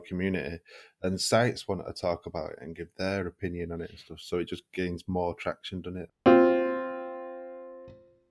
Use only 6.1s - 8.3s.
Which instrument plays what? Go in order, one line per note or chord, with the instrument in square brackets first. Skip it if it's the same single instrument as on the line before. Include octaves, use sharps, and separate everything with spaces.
[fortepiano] C4 F4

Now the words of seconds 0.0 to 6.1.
community, and sites want to talk about it and give their opinion on it and stuff, so it just gains more traction, doesn't it?